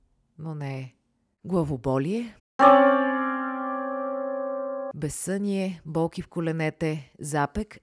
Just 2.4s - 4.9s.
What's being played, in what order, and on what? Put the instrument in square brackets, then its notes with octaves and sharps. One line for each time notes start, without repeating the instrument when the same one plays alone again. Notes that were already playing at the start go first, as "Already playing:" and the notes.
[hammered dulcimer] C4 C#4 D5